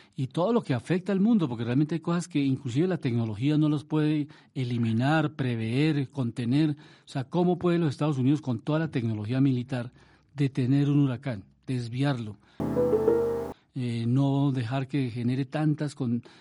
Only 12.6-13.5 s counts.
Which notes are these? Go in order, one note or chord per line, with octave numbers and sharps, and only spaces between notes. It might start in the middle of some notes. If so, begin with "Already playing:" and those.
Already playing: E2 C3 E3 A3 D4
B4
A4
A#4